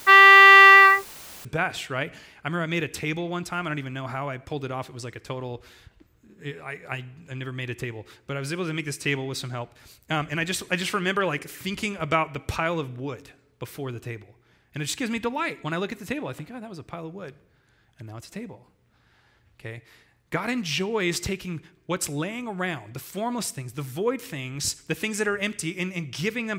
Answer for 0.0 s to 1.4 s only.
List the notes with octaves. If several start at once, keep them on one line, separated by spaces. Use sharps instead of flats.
G4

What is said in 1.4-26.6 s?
best, right? I remember I made a table one time. I don't even know how I pulled it off. It was like a total I, I, I, never made a table, but I was able to make this table with some help. Um, and I just, I just remember like thinking about the pile of wood before the table. And it just gives me delight. When I look at the table, I think, oh, that was a pile of wood. And now it's a table. Okay? God enjoys taking what's laying around, the formless things, the void things, the things that are empty, and, and, giving them